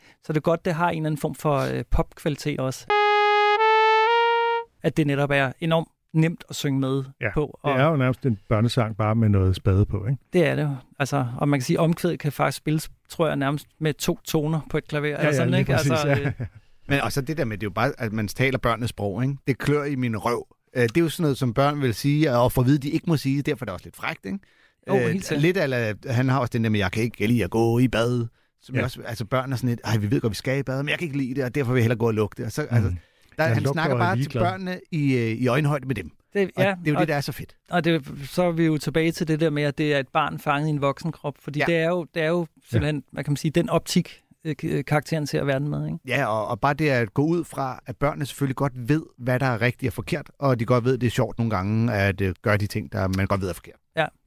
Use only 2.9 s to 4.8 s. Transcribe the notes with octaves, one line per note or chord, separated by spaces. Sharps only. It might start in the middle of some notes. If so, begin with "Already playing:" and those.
Already playing: G#4
A4
A#4